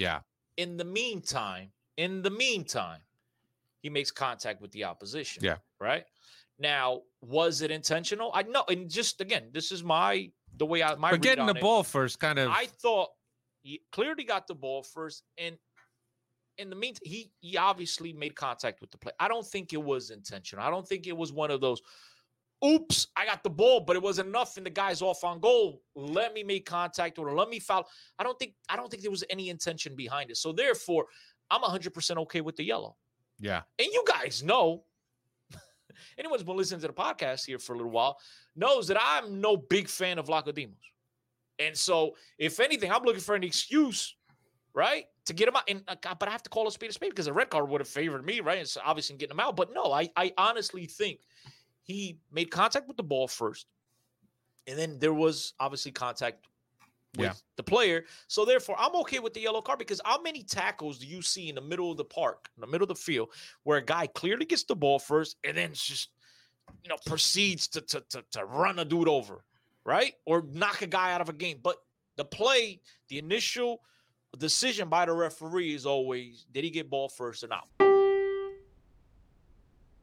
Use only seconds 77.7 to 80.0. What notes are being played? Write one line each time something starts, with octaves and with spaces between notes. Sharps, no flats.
G4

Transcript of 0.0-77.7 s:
Yeah. In the meantime, in the meantime, he makes contact with the opposition. Yeah. Right. Now, was it intentional? I know, and just again, this is my the way I my But getting the it. ball first kind of I thought he clearly got the ball first, and in the meantime, he he obviously made contact with the play. I don't think it was intentional. I don't think it was one of those. Oops, I got the ball, but it wasn't enough, and the guy's off on goal. Let me make contact or let me foul. I don't think I don't think there was any intention behind it. So therefore, I'm 100 percent okay with the yellow. yeah. And you guys know, anyone's been listening to the podcast here for a little while knows that I'm no big fan of Vlachodimos. And so, if anything, I'm looking for an excuse, right? To get him out. And uh, but I have to call a spade a spade because a red card would have favored me, right? It's obviously getting him out. But no, I, I honestly think he made contact with the ball first. And then there was obviously contact with Yeah. the player. So therefore, I'm okay with the yellow card because how many tackles do you see in the middle of the park, in the middle of the field, where a guy clearly gets the ball first and then just you know proceeds to to to, to run a dude over, right? Or knock a guy out of a game. But the play, the initial decision by the referee is always did he get ball first or not?